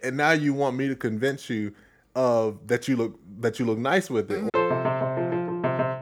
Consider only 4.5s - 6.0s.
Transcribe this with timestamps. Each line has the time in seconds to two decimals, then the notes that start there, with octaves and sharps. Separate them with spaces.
4.54 F3 A4 C5
4.70 C3
4.85 C3
5.01 C3
5.17 F3
5.32 F3
5.48 F3
5.64 C3
5.79 C3